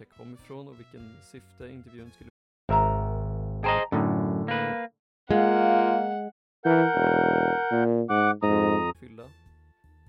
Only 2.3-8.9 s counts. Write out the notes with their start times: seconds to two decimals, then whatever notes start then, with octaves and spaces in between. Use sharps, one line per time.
2.69 G#1 A#4 C5 E5 A#5
3.64 G#4 C5 D#5 G5 A5 A#5
3.92 F#2 A2 D3 G3 D#4 A4
4.48 A#3 B4
5.31 G#3 A#3 F4 F#5
6.65 E3 A#4 F#5 G6
6.95 E1
7.71 A#2
8.10 G#2 F#5 D6 F#6
8.43 F2 G#2 A#5 D#6